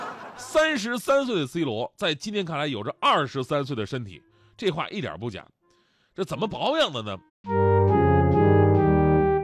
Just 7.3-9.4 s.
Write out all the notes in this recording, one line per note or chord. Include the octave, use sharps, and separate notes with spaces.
G2 G3 A#4
F2 C#3 F3 G#4
G2 D#3 G3 G#4
D#2 D#3 G3 G4